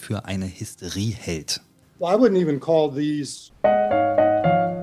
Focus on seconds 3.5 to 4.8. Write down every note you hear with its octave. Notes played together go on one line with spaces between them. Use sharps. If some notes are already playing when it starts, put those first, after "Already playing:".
G#3 D#5 F#5
G#2 C#5 F5
G#2 D#5 F#5
F3 C#5 F5